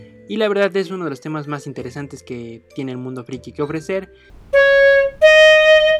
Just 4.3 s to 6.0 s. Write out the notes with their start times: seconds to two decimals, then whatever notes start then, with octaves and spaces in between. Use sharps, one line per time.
4.53 C#5
5.22 D#5